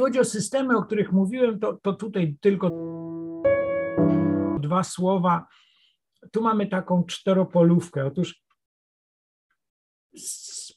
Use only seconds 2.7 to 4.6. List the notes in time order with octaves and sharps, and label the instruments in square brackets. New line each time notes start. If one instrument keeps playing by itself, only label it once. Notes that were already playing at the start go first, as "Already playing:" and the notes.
Already playing: [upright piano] E3
C#5
G2 E3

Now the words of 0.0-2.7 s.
chodzi o systemy, o których mówiłem, to, to tutaj tylko